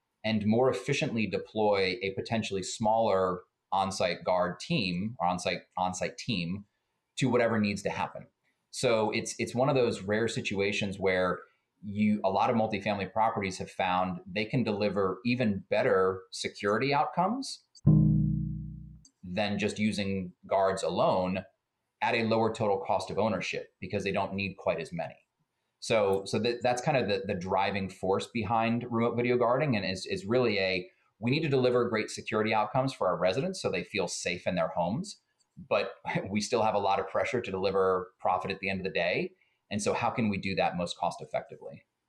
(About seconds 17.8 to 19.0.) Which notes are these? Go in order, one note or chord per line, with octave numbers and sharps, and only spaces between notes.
B1 D#3 G#3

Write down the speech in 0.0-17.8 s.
and more efficiently deploy a potentially smaller on-site guard team or on-site on-site team to whatever needs to happen. So it's it's one of those rare situations where you a lot of multifamily properties have found they can deliver even better security outcomes